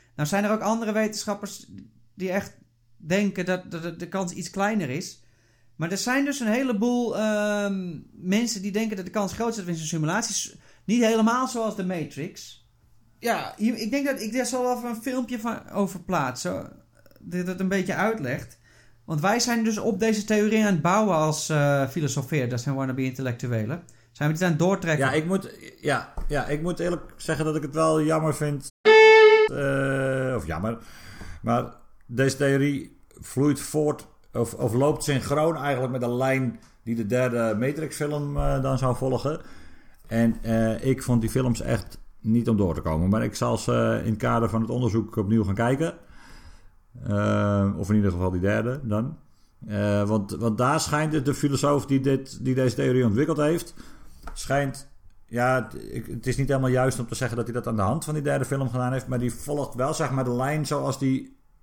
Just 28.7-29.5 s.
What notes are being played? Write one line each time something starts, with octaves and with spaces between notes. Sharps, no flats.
A4